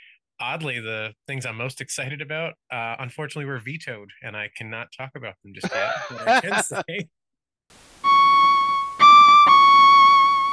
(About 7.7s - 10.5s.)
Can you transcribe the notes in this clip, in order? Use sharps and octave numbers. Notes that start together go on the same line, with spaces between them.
C#6
D6
C#6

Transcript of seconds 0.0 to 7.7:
Oddly, the things I'm most excited about, uh, unfortunately, were vetoed, and I cannot talk about them just yet. but I can say